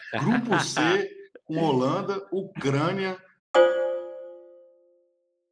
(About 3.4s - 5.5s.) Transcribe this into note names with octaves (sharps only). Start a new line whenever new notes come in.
F4 C5 D5 G#5 D#6